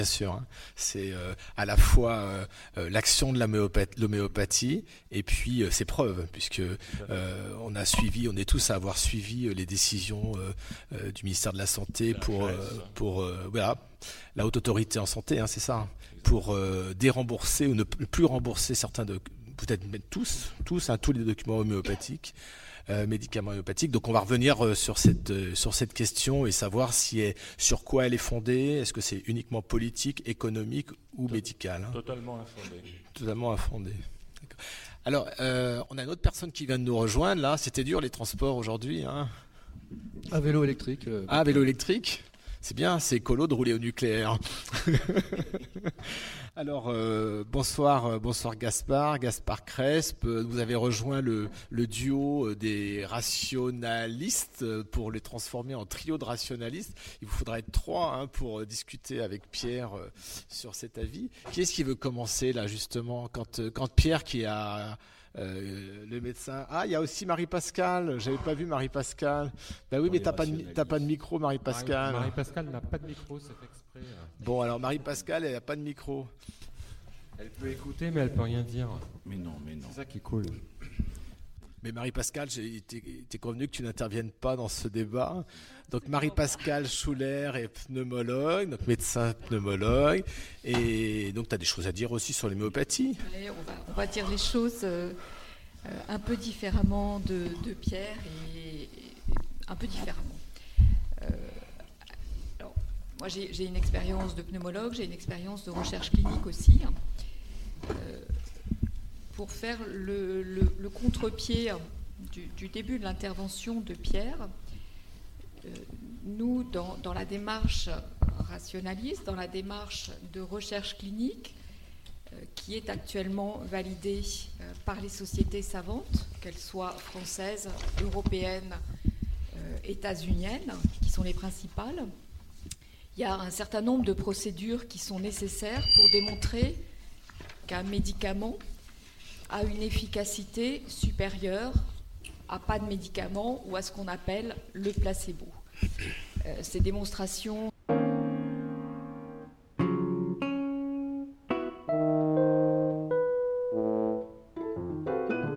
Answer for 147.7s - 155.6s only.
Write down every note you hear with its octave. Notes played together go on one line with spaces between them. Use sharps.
D#3 A#3 C4 C#4
C#3 F3 F#3
C#4
B3 E4 F#4
D#3 E5
C5
B4
A2
E4 A4
F2
D#3
C4 F#4 G4 A4 B4 F5
A#2 A#3 B3 E4 F#6 D#7
D3 G#4